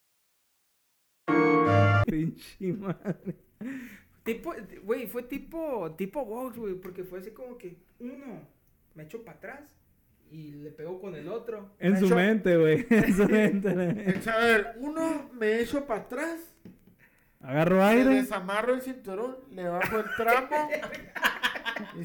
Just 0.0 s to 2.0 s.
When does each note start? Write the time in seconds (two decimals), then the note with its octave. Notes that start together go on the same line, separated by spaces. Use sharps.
1.28 D3 E3 A#3 C#6
1.66 G#2 D5 F5